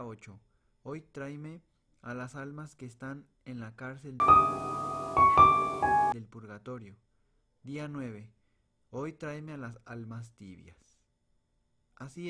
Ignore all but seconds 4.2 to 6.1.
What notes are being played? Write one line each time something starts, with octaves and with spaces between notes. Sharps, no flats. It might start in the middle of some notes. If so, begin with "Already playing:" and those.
Already playing: D6
D#6
C#6
D6
G#5